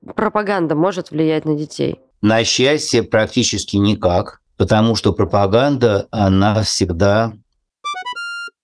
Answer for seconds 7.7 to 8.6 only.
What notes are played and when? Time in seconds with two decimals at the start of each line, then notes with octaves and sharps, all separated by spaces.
7.85 D6
7.95 F#5
8.06 B5
8.16 F6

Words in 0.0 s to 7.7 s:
пропаганда может влиять на детей? На счастье практически никак, потому что пропаганда, она всегда